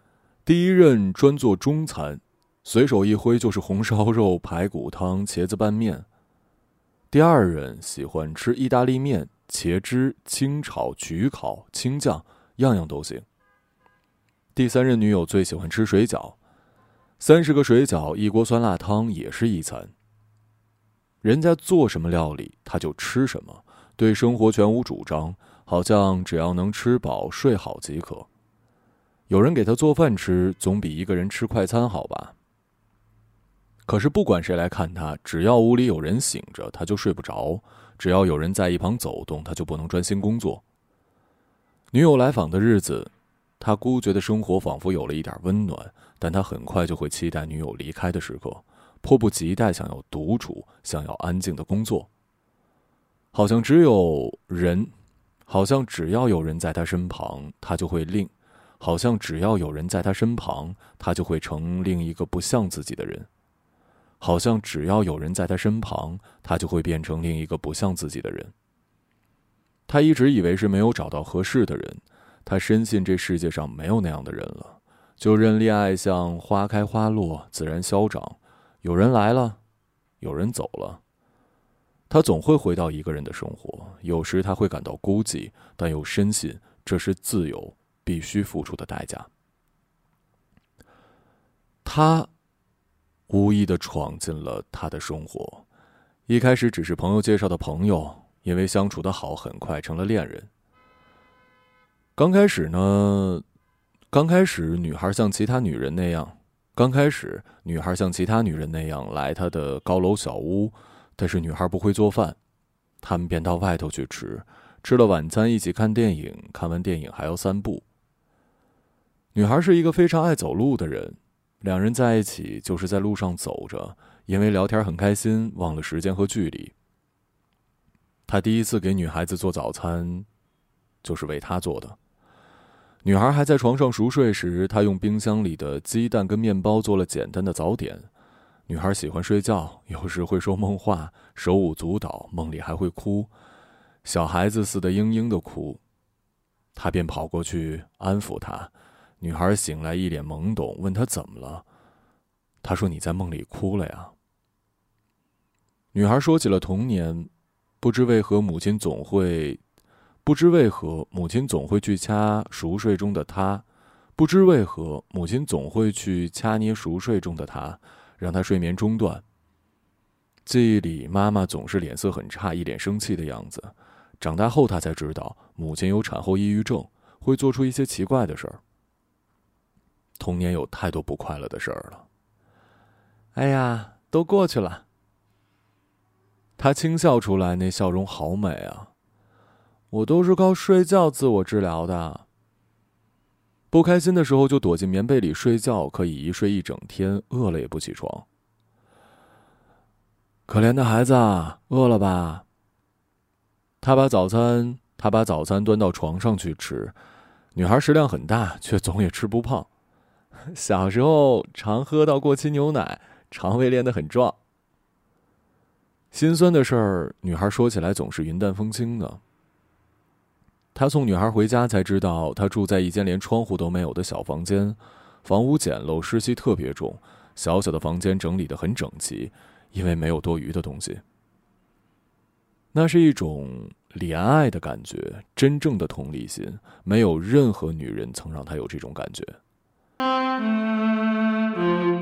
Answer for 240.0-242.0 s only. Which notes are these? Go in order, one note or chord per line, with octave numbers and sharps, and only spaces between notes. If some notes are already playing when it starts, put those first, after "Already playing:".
Already playing: C4
A3
F3